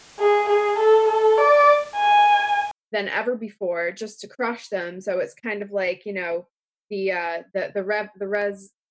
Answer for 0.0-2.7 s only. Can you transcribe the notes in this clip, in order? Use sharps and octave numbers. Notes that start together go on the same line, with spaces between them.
G#4
G#4
A4
A4
D5
G#5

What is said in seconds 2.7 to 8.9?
than ever before just to crush them. So it's kind of like, you know, the uh the the rev the res